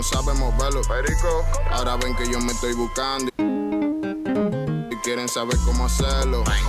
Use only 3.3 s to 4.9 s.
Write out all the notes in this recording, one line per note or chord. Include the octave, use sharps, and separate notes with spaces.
G#3 D#4
C4
D4
D#4
D4
D#4
G3
G3
C4
G#3 D4
G3
F3
C3 D3 C4
D#3 A#3